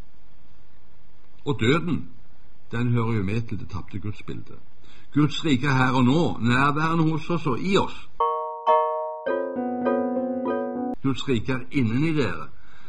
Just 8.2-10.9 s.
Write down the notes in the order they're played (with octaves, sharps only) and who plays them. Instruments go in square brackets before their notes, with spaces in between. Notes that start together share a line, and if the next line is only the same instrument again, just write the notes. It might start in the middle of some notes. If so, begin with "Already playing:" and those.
Already playing: [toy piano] A#4 D#5 F#5 A#5 C#6
A#4 D#5 F#5 A#5 C#6
[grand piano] C4 [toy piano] F4 A4 C#5
[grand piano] B3
B3
[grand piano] C4 [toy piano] F4 A4 C#5
[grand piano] C4
[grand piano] B3 [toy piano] F4 A4 C#5
[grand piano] B3 C#4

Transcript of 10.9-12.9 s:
Guds rike er inni dere,